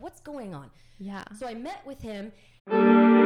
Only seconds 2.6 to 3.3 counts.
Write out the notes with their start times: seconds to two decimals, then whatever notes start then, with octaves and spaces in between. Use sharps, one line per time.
2.71 G3 A#3 D4 A4